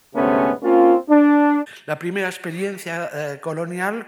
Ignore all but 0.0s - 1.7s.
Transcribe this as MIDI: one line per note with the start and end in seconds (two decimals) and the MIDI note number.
0.14 0.50 38
0.14 0.50 44
0.14 0.50 48
0.14 0.50 57
0.14 0.50 59
0.14 0.50 61
0.62 0.93 58
0.62 0.93 60
0.62 0.93 61
0.62 0.93 65
1.09 1.63 62